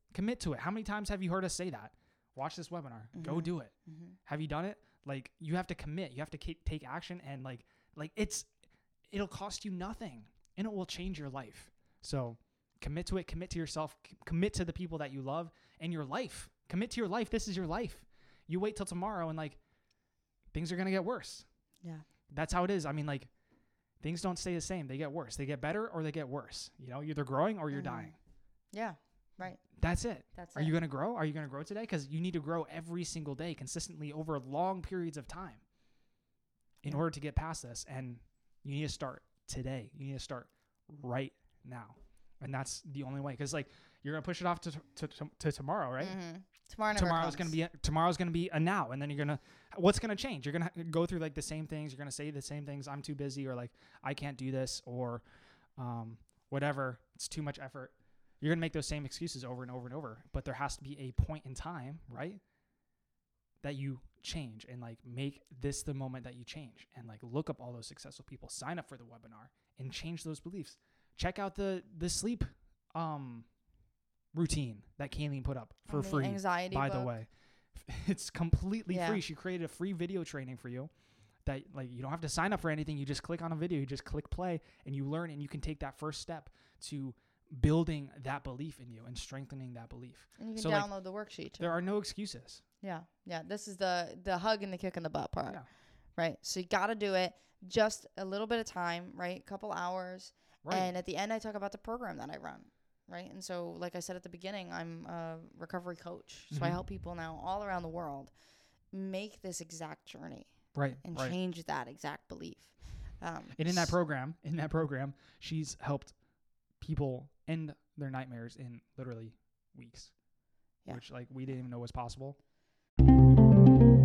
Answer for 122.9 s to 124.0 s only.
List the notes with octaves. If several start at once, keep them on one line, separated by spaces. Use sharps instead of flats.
C2
C4
C3
C3 A3
C3 G3
C4
C2 A#3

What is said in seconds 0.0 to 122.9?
Commit to it. How many times have you heard us say that? Watch this webinar. Go Mhm. do it. Mm-hmm. Have you done it? Like you have to commit. You have to ca- take action and like like it's it'll cost you nothing and it will change your life. So commit to it, commit to yourself, commit to the people that you love and your life. Commit to your life. This is your life. You wait till tomorrow and like things are going to get worse. Yeah. That's how it is. I mean like things don't stay the same. They get worse. They get better or they get worse. You know, you're either growing or you're Mhm. dying. Yeah. Right. That's it. That's Are it. you going to grow? Are you going to grow today? Because you need to grow every single day consistently over long periods of time in Yeah. order to get past this. And you need to start today. You need to start right now. And that's the only way. Because, like, you're going to push it off to, to, to, to tomorrow, right? Mm-hmm. Tomorrow Tomorrow's gonna be a, tomorrow's going to be a now, and then you're gonna what's going to change? You're going to go through like the same things. You're going to say the same things. I'm too busy, or like I can't do this, or um, whatever. It's too much effort. You're going to make those same excuses over and over and over. But there has to be a point in time, right, that you change and like make this the moment that you change, and like look up all those successful people, sign up for the webinar, and change those beliefs. Check out the the sleep um routine that Kayleen put up for And free Anxiety. by the way it's completely Yeah. free she created a free video training for you that like you don't have to sign up for anything you just click on a video you just click play and you learn and you can take that first step to building that belief in you and strengthening that belief And you can So, like, download the worksheet. Too. there are no excuses Yeah, yeah. This is the the hug and the kick in the butt part, Yeah. right? So you got to do it. Just a little bit of time, right? A couple hours, right and at the end, I talk about the program that I run, right? And so, like I said at the beginning, I'm a recovery coach, so I Mhm. help people now all around the world make this exact journey right and right change that exact belief. Um, and in that program in that program she's helped people end their nightmares in literally weeks Yeah. which like we didn't even know was possible